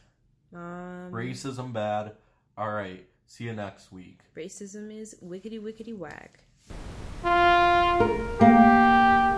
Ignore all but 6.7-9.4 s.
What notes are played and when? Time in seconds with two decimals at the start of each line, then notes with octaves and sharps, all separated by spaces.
7.25 F4
8.00 A#4
8.41 A#3 G4